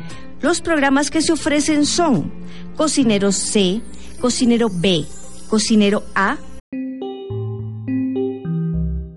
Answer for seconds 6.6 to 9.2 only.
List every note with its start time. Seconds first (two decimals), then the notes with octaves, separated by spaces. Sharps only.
6.73 C4
7.02 G4
7.30 A2
7.59 A2
7.88 C4
8.16 G4
8.45 E3
8.73 C2